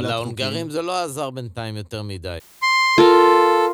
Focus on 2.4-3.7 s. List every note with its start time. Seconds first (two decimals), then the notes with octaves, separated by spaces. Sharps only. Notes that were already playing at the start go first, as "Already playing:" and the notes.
2.62 C6
2.98 F4 A4 A#4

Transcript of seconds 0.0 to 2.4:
כן, אבל להונגרים זה לא עזר בינתיים יותר מדי.